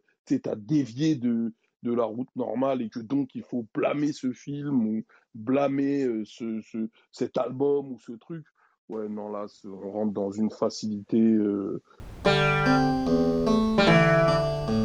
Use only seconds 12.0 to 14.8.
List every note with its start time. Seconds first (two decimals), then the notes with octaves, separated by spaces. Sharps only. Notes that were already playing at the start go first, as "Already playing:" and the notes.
12.25 D3 G3
12.66 C4
13.07 E2
13.47 A3
13.78 G3
13.87 D3 E3
14.28 D4
14.68 A2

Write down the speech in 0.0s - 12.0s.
tu as dévié de, de la route normale et que donc il faut blâmer ce film ou blâmer euh, ce, ce, cet album ou ce truc. Ouais, non, là, on rentre dans une facilité euh,